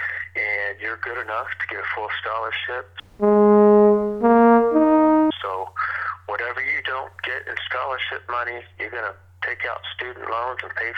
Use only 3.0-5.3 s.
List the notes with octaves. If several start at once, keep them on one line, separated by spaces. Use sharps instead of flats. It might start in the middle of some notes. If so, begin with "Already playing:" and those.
G#3
A#3
D#4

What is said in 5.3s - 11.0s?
So whatever you don't get in scholarship money, you're to take out student loans and pay